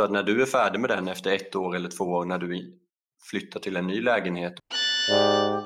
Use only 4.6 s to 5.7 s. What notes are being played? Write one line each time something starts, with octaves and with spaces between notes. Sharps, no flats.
F#6 A6
G#2 G4 D5